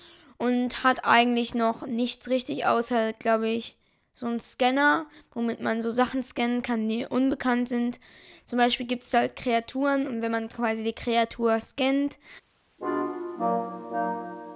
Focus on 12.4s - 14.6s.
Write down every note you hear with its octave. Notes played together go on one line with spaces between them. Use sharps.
B2 G#3 B3 D4 F4
A#2 F#3 A#3 D#4
A#2 F#3 A#3 D#4